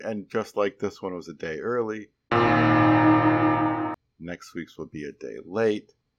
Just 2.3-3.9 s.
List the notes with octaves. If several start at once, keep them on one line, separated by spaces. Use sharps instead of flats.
G#1 A#2 D#4